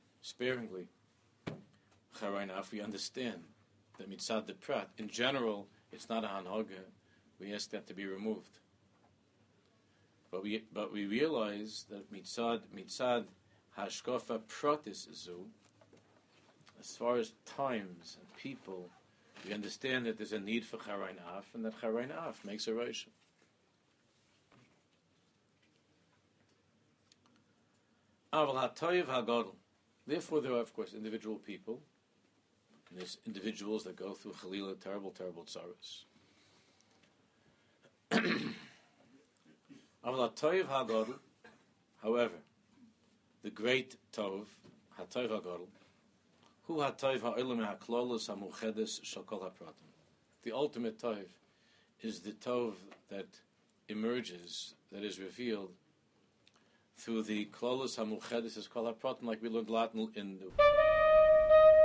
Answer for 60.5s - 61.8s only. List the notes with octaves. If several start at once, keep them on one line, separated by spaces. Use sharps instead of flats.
D5
D#5
D#5